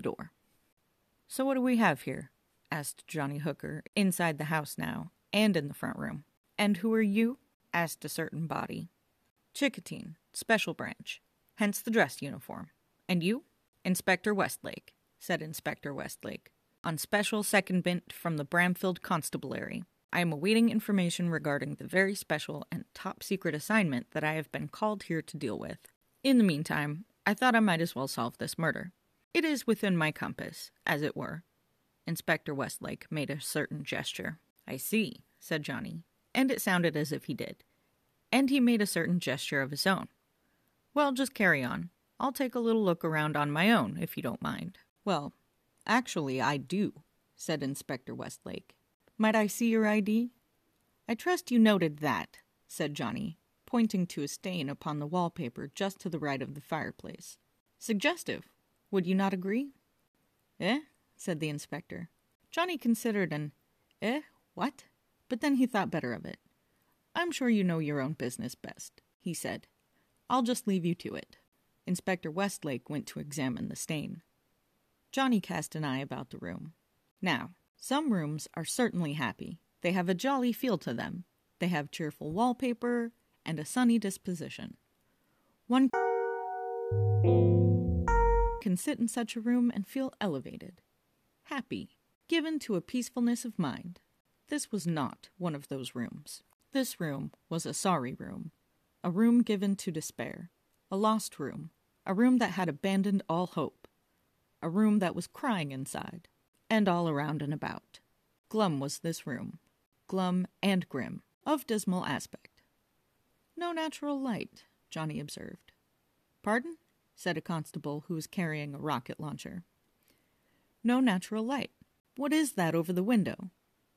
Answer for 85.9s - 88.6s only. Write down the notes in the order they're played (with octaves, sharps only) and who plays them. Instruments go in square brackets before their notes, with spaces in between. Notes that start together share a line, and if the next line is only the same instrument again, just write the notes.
[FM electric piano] G4 A#4 F#5
[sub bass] G#2
[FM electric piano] F3 A3 B3
[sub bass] E2
[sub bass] F#1 [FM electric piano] A#4